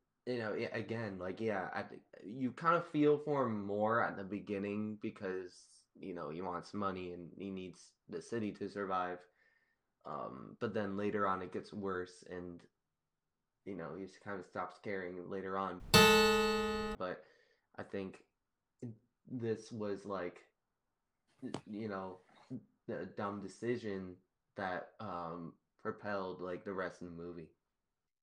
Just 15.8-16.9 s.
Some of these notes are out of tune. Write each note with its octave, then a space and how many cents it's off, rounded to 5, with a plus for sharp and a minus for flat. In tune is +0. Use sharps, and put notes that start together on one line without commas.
G#3 +20 A4 +0 A5 +0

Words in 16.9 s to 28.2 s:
But I think this was like, you know, a dumb decision that um propelled like the rest of the movie.